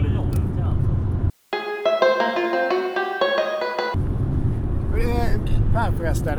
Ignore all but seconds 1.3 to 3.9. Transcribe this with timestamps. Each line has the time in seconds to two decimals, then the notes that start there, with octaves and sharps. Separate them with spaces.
1.53 G#4
1.85 E5
2.02 C5
2.20 A#3
2.36 F4
2.53 C4
2.70 F#4
2.96 G4
3.21 C#5
3.38 D#5
3.61 B4
3.79 B4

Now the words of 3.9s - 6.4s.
Eh, Per förresten,